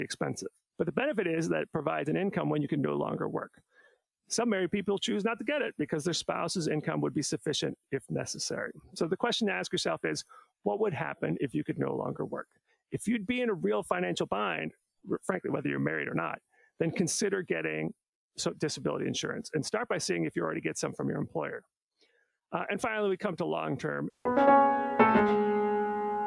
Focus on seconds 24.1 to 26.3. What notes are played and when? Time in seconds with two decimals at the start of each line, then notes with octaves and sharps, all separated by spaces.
24.25 B3 B4
24.37 C#4 C#5
24.47 C#4 C#5
24.99 A3 A4
25.14 G#3 G#4